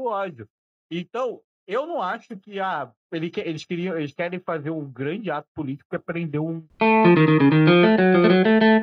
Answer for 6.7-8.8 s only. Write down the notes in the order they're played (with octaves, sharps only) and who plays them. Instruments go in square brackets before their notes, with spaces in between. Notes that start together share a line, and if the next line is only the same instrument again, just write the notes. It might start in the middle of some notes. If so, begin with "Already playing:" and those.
[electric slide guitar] A3
F3
D#3
D#3
C#3
D#3
F3
A3
F#3
F3
A3
F#3
A3
A3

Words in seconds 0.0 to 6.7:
ódio. Então, eu não acho que ah, ele eles, queriam, eles querem fazer um grande ato político que é prender um